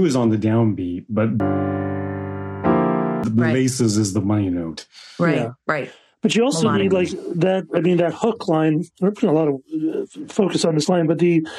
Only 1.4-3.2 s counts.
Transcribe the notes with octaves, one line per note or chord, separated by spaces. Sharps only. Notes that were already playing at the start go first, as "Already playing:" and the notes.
Already playing: G2 D3 G3 C#4 F4
D3 F3 A#3 E4 G4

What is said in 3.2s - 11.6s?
the, the Right. laces is the money note. right, Yeah. right. But you also Melodic. need like that. I mean, that hook line. We're putting a lot of uh, focus on this line, but the